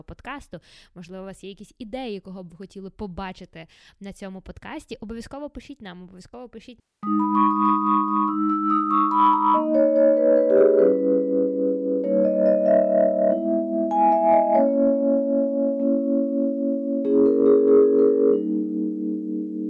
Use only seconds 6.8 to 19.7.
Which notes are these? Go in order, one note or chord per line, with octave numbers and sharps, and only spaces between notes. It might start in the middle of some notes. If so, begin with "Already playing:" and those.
G#3 D#4 D#6
B5
C#6
D#6
D#6
C#6
D#6
G#3 D#4 E6
E6
D#6
C#6
B5
A#5
A#3 D#4 D#5
C#5
C#5
B4
B4
G4
G#4
G3 C#4 E4 B4
G3 A#3 D#4 C#5
D#5
D#5
E5
G#3 B3 E4
G#5
E5
D#5
A#3 C#4 E4 C#5
A#3 C#4 E4
A#3 C#4 E4 G#4
A#4
G#4
G#4
G#4
A#4
G3 A#3 D#4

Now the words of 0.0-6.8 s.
подкасту, можливо, у вас є якісь ідеї, кого б ви хотіли побачити на цьому подкасті. Обов'язково пишіть нам, обов'язково пишіть